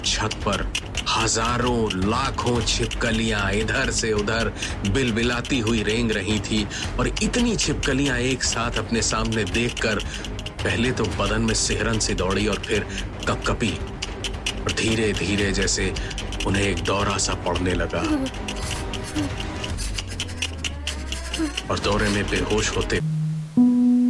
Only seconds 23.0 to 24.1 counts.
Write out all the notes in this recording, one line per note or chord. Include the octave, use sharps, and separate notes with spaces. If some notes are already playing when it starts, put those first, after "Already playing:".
Already playing: D#3
B3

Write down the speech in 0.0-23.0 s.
छत पर हज़ारों, लाखों छिपकलियाँ इधर से उधर बिलबिलाती हुई रेंग रही थी और इतनी छिपकलियाँ एक साथ अपने सामने देखकर पहले तो बदन में सिहरन सी दौड़ी और फिर कपकपी और धीरे धीरे जैसे उन्हें एक दौरा सा पड़ने लगा। और दौरे में बेहोश होते